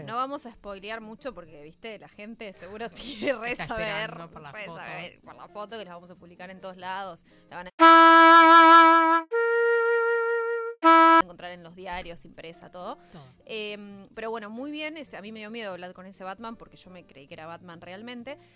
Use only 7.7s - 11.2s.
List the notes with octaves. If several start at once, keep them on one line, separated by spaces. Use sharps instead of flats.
E4
A#4
E4